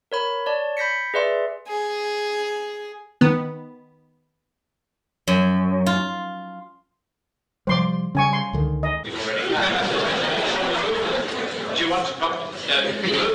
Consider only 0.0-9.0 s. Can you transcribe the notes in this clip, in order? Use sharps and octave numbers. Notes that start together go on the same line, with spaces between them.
A#4 C#5 B5
C#5 D5 A5
B5 G6 A#6 B6 C#7
G#4 B4 D5 E5 C6
G#4
D#3 B3
F#2
F4
C3 F3 G3 C5 C6 D6
C#3 G3 C#4 G#5 C#6
C6
C#2 D3 D#3
D#5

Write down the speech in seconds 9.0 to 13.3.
we've already had. Do you want to come, uh, move